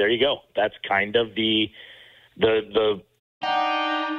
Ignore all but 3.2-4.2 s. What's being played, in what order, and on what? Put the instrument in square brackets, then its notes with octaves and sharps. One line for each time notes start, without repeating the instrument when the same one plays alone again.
[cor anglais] D4 [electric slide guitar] D#4 [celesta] F#5 [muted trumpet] G5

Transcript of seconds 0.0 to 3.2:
There you go. That's kind of the the the